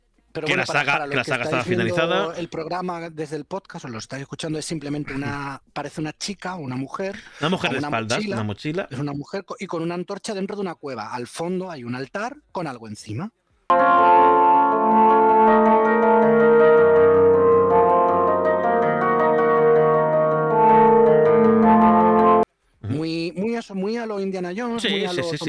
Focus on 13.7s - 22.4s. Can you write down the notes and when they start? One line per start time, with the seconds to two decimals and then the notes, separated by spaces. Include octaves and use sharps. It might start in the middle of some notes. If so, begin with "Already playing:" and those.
Already playing: F3 C4 F4
13.79 C#4
13.98 A4
14.16 C#4
14.36 A4
14.54 C#4
14.72 A3
14.91 A3
15.10 C#4
15.29 A3
15.47 D#4
15.66 A3
15.85 A#4
16.02 A3
16.22 D#3
16.40 D#4
16.59 D#4
16.77 F#2
16.96 F#2
17.14 F#2
17.33 C4
17.52 F#2
17.70 F3
17.89 C4
18.08 F#2
18.27 D#4
18.45 D#4
18.63 A#3
18.82 D#3
19.01 F#4
19.19 D#4
19.38 F#4
19.57 D#3
19.76 D#3
19.94 D#4
20.13 D#4
20.31 D#3
20.50 A3
20.69 D#3
20.87 D#3
21.06 D#3
21.25 A2
21.44 A2
21.62 F3
21.81 A2
22.00 F3
22.19 C4